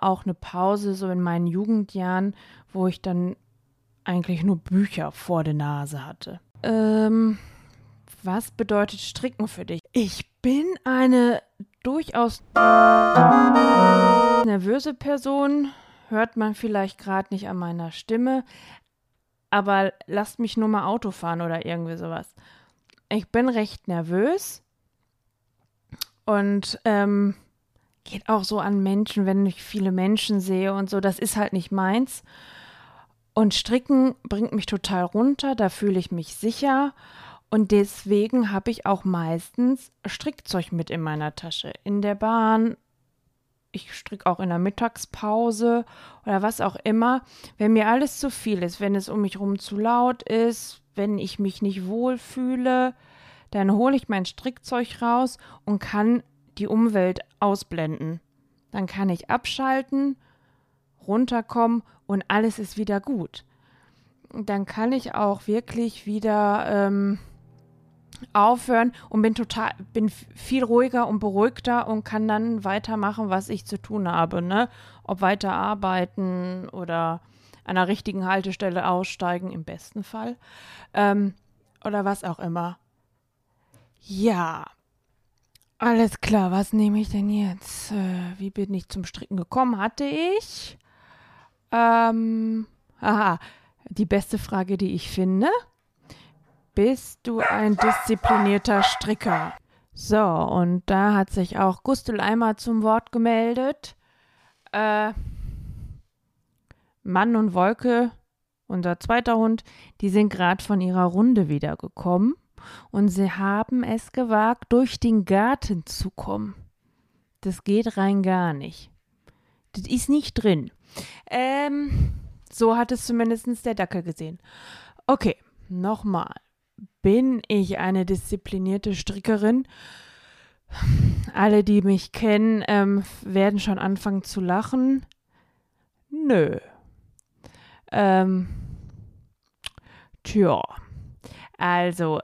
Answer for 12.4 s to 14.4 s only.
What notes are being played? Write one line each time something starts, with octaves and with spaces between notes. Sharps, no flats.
A3 F4 D#5 F5 D6
E3 A#3 B3
C#4 G#4
A#4 D#5 A#5
F#3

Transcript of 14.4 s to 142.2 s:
nervöse Person, hört man vielleicht gerade nicht an meiner Stimme, aber lasst mich nur mal Auto fahren oder irgendwie sowas. Ich bin recht nervös und ähm, geht auch so an Menschen, wenn ich viele Menschen sehe und so. Das ist halt nicht meins. Und Stricken bringt mich total runter, da fühle ich mich sicher. Und deswegen habe ich auch meistens Strickzeug mit in meiner Tasche. In der Bahn, ich stricke auch in der Mittagspause oder was auch immer. Wenn mir alles zu viel ist, wenn es um mich herum zu laut ist, wenn ich mich nicht wohl fühle, dann hole ich mein Strickzeug raus und kann die Umwelt ausblenden. Dann kann ich abschalten, runterkommen und alles ist wieder gut. Dann kann ich auch wirklich wieder ähm, aufhören und bin total, bin viel ruhiger und beruhigter und kann dann weitermachen, was ich zu tun habe, ne? Ob weiter arbeiten oder der richtigen Haltestelle aussteigen, im besten Fall. Ähm, oder was auch immer. Ja. Alles klar, was nehme ich denn jetzt? Äh, wie bin ich zum Stricken gekommen? Hatte ich? Ähm, aha, die beste Frage, die ich finde. Bist du ein disziplinierter Stricker? So, und da hat sich auch Gustel einmal zum Wort gemeldet. Äh, Mann und Wolke, unser zweiter Hund, die sind gerade von ihrer Runde wiedergekommen und sie haben es gewagt, durch den Garten zu kommen. Das geht rein gar nicht. Das ist nicht drin. Ähm, so hat es zumindest der Dackel gesehen. Okay, nochmal. Bin ich eine disziplinierte Strickerin? Alle, die mich kennen, ähm, werden schon anfangen zu lachen. Nö. Ähm, tja. Also,